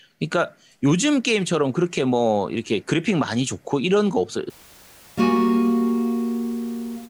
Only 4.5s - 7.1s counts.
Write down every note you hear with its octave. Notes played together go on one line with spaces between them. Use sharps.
G3 A#3 F#4 G#5